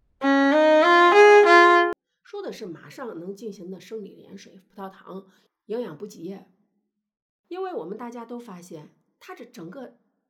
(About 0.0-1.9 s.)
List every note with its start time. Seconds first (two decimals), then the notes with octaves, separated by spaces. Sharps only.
0.23 C#4
0.53 D#4
0.83 F4
1.14 G#4
1.46 F4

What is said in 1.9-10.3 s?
输的是马上能进行的生理盐水、葡萄糖、营养补给液。因为我们大家都发现，他这整个